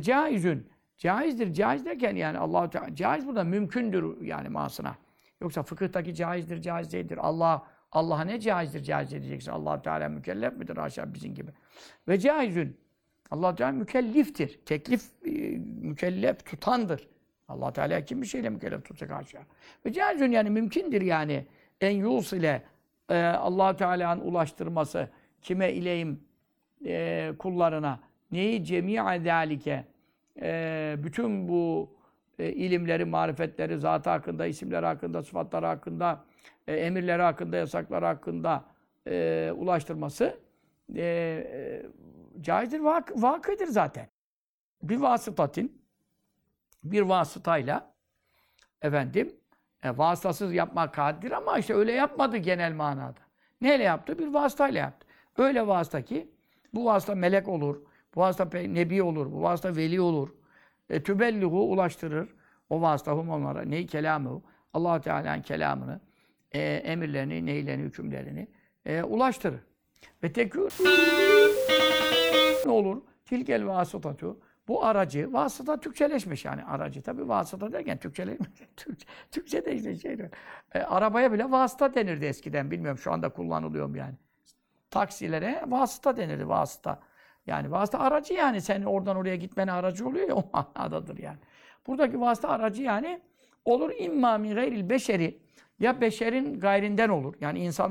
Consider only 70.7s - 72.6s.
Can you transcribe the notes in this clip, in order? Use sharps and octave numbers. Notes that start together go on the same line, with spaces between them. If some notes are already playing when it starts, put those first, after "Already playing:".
F#4
D4 F4
E4
F4
G4
G#4
A#4
C5
D#4 C5
D#4
D#4
D#4
E4 B4
D#4 C5